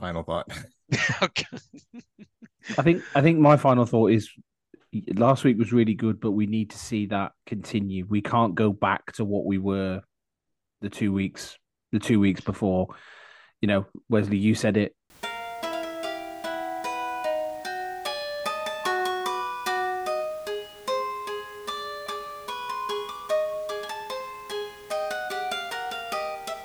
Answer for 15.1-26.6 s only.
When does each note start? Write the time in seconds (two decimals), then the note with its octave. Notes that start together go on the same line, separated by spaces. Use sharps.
15.23 A#4 F5
15.63 E4 E5
15.73 F5
15.83 E5
16.03 G4 F5
16.44 E4 F#5
16.84 B4 F#5
17.24 D#4
17.65 F#4 G5
18.05 D5 G#5
18.46 D#5 A5
18.66 A5
18.85 F#4 C#6
19.05 C#6
19.26 B4 D6
19.66 F#4 D6
20.06 D#5
20.47 G#4
20.88 C5
21.27 G#4
21.67 D5 D6
22.08 G#4 D6
22.48 B4 C#6
22.69 C6
22.89 G#4 C#6
23.09 D6
23.29 D#5 C#6
23.69 G#4 D6
23.83 G#5
23.89 A5
24.10 C5 A5
24.50 G#4 G#5
24.90 D#5 G5
25.11 F#5
25.30 G4 F#5
25.51 F5
25.71 A#4 F#5
25.91 F5
26.12 G4 D#5
26.47 E5